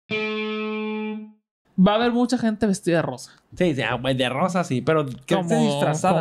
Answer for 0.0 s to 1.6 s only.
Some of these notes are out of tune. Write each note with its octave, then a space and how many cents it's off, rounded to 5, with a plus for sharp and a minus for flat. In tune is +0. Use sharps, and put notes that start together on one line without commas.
A3 -40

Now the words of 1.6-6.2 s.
Va a haber mucha gente vestida de rosa. Sí, sí, ah, de rosa sí, pero que esté Como, disfrazada.